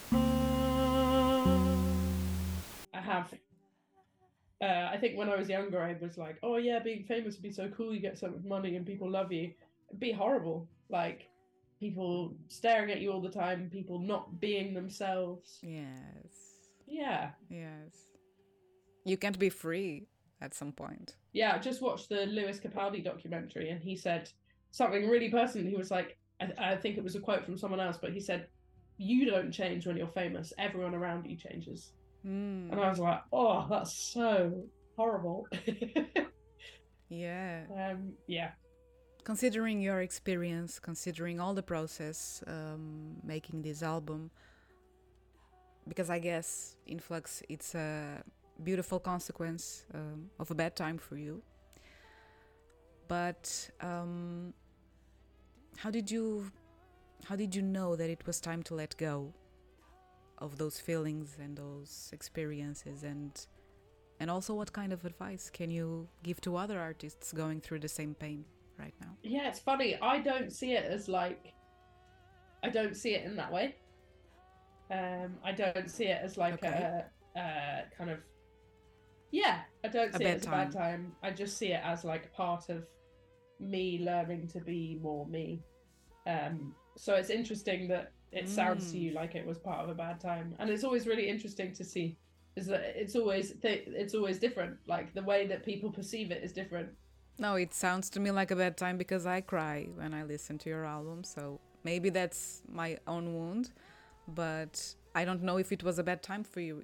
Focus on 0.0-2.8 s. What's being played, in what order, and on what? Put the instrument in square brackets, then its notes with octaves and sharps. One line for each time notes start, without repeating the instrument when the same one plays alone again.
[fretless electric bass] D2 A#3 [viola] C4
[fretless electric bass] E2 F#3